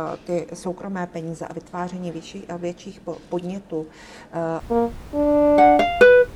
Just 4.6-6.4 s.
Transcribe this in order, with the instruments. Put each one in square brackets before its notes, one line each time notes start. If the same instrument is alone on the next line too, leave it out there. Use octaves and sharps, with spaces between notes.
[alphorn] A#3
D4
[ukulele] F#5
F5
B4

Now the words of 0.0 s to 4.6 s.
ty soukromé peníze a vytváření větších a větších podnětů